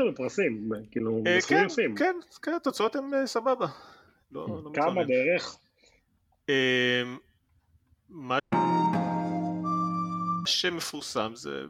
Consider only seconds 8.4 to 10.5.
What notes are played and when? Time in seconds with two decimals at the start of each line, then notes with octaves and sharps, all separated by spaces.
8.52 G#2 C3 F3 A#5
8.93 F2 G#2 F5
9.64 D6